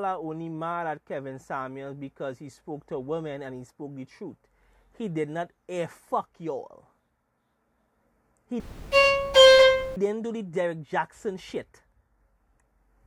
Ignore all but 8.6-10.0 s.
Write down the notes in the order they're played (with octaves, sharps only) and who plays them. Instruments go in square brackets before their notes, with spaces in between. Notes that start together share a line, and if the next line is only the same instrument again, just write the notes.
[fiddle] C#5
C5